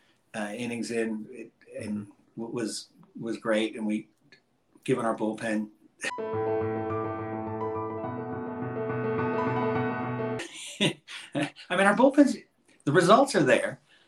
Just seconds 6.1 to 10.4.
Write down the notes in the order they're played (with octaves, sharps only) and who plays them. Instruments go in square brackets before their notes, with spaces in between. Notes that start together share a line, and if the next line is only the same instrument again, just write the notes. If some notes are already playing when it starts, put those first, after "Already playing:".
Already playing: [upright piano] B5
A3
A2
A3
A2
A3
A2 D6
A3
A2
A3
A2 A5
A3 B5
A2 D6
A3 B5
E5
B2 F#5
A3
B2
A3
B2
A3
B2
A3
B2 A5
A3 B5
B2 A5
A3 F#5
B2 F#5
A3
B2
A3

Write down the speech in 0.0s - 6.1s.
uh, innings in, it, and w- was was great. And we given our bullpen.